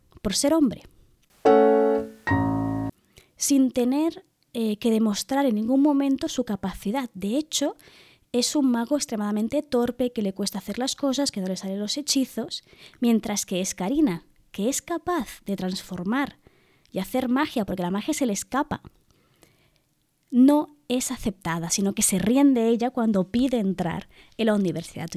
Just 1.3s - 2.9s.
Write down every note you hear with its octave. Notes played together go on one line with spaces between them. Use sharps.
A3 C#4 A4 C#5 F#5
A1 A#5 A#6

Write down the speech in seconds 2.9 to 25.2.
sin tener eh, que demostrar en ningún momento su capacidad. De hecho, es un mago extremadamente torpe, que le cuesta hacer las cosas, que no le salen los hechizos, mientras que es Karina, que es capaz de transformar y hacer magia, porque la magia se le escapa, no es aceptada, sino que se ríen de ella cuando pide entrar en la Universidad